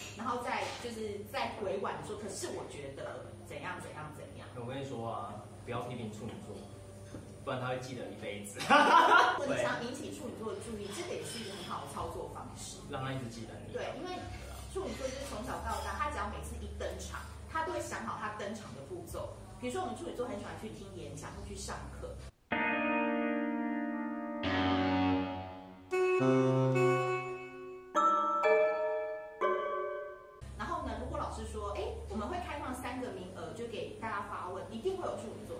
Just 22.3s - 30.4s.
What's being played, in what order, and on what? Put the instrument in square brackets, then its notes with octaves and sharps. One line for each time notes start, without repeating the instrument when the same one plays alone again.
[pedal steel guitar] A#3 D4 D#4
[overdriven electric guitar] F#2
[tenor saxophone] F#4
C3
F#4
[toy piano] D#4 E4 D5 D6 E6
A4 D#5 G#5 A#5
F#4 G#4 C#5 D5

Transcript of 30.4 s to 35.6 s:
然后呢，如果老师说，哎，我们会开放三个名额，就给大家发问，一定会有处女座。